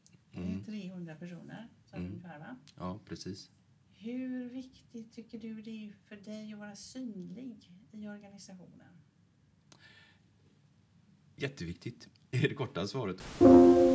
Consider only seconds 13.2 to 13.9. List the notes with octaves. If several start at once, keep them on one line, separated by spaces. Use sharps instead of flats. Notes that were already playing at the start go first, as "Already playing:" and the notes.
C4 F4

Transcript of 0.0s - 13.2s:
Mm. 300 personer, sa du Mm. ungefär va? Ja, precis. Hur viktigt tycker du det är för dig att vara synlig i organisationen? Jätteviktigt, är det korta svaret.